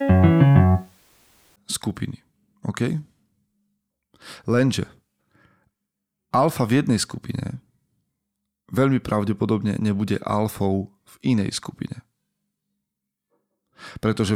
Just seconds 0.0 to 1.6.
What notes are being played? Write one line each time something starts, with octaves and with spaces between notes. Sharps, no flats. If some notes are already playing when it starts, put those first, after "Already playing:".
Already playing: C#4
F#2
E3
C#3
F#2